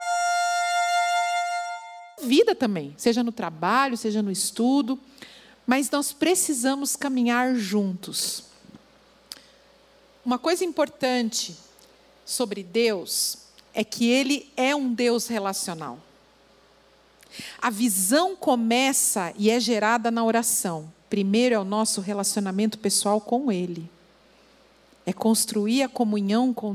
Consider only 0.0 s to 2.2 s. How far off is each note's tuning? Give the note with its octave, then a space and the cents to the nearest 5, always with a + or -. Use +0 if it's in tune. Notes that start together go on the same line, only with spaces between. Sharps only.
F5 +10 A5 +45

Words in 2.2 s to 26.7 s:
vida também, seja no trabalho, seja no estudo. Mas nós precisamos caminhar juntos. Uma coisa importante sobre Deus é que ele é um Deus relacional. A visão começa e é gerada na oração. Primeiro é o nosso relacionamento pessoal com Ele. É construir a comunhão com